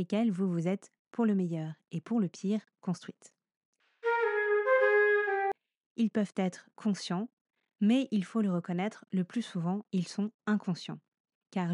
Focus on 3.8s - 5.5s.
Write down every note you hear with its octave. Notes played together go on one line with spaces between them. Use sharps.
A#4
A#4
G#4
C5
G#4
G4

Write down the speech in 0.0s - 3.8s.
lesquelles vous vous êtes, pour le meilleur et pour le pire, construites.